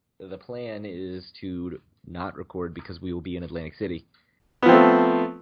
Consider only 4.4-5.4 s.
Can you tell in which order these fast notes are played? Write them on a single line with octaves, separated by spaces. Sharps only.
B3 F3 C4 A3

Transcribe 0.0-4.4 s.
the plan is to not record because we will be in Atlantic City.